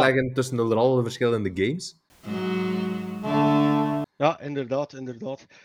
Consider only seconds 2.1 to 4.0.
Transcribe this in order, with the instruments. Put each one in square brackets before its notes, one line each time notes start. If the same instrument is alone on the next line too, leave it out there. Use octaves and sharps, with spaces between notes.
[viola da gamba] G#2 F#3
[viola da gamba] D3 [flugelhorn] A3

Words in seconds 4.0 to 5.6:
Ja, inderdaad, inderdaad.